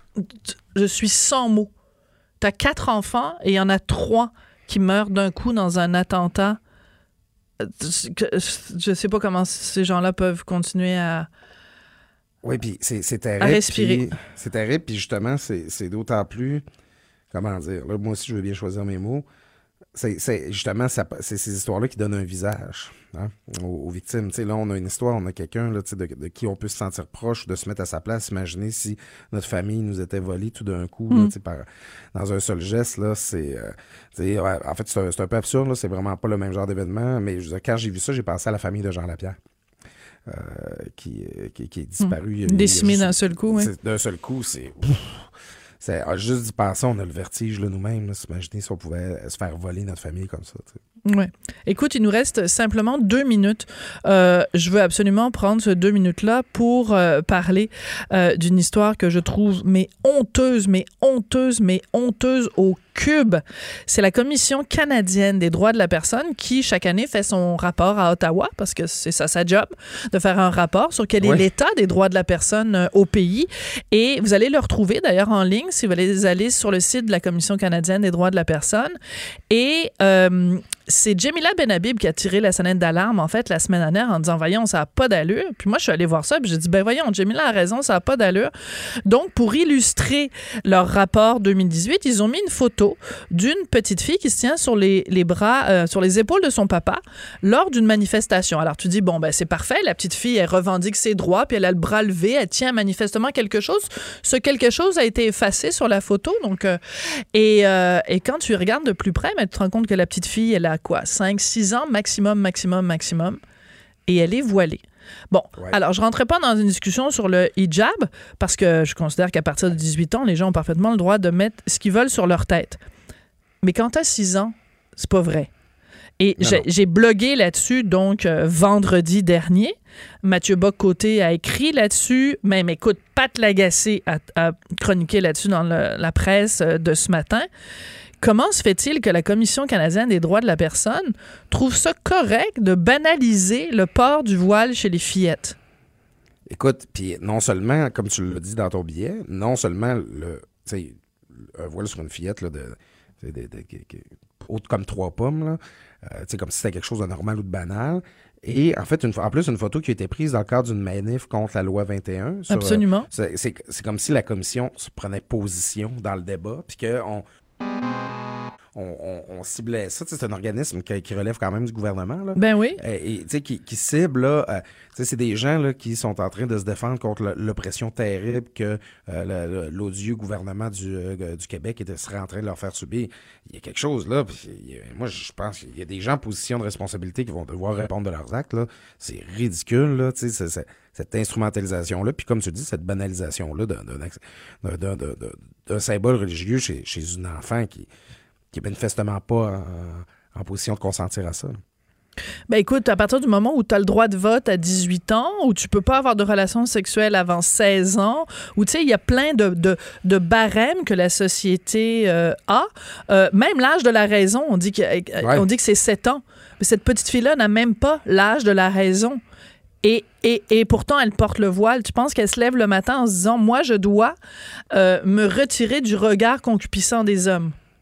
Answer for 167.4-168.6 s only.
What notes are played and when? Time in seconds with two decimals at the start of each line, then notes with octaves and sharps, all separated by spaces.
167.60 G3 G#3 B3 B4
167.82 B2 G#3 C4
168.08 B2 G#3 A5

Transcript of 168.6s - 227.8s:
on, on- on ciblait ça. C'est un organisme qui, qui relève quand même du gouvernement. Là. Ben oui. Et, qui, qui cible, là, euh, c'est des gens là, qui sont en train de se défendre contre l'oppression terrible que euh, l'odieux gouvernement du, euh, du Québec était, serait en train de leur faire subir. Il y a quelque chose là, a- moi je pense qu'il y a des gens en position de responsabilité qui vont devoir répondre de leurs actes. C'est ridicule, là, cette instrumentalisation-là, puis comme tu dis, cette banalisation-là d'un symbole religieux chez, chez une enfant qui, qui est manifestement pas en, en position de consentir à ça. Ben écoute, à partir du moment où tu as le droit de vote à 18 ans, où tu peux pas avoir de relations sexuelles avant 16 ans, où tu sais, il y a plein de, de, de barèmes que la société euh, a. Euh, même l'âge de la raison, on dit que, Ouais. on dit que c'est 7 ans. Mais cette petite fille-là n'a même pas l'âge de la raison. Et, et, et pourtant, elle porte le voile. Tu penses qu'elle se lève le matin en se disant, moi, je dois euh, me retirer du regard concupiscent des hommes?